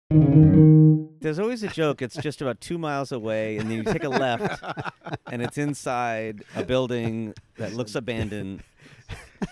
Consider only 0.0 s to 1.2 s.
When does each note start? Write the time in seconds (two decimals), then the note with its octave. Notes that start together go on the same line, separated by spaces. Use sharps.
0.11 D#3
0.22 C#3
0.32 D#3
0.43 F#2
0.53 D#3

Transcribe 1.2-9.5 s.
There's always a joke. It's just about two miles away, and then you take a left, and it's inside a building that looks abandoned.